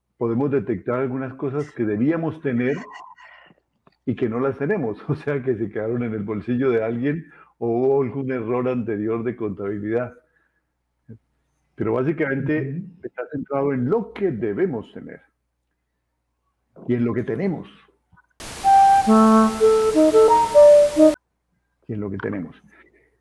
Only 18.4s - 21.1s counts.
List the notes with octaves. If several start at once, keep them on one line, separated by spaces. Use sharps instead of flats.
G5
A3
A4
D#4
A4
A#5
D5
D#4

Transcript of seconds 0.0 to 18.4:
podemos detectar algunas cosas que debíamos tener y que no las tenemos, o sea que se quedaron en el bolsillo de alguien o hubo algún error anterior de contabilidad. Pero básicamente está centrado en lo que debemos tener y en lo que tenemos.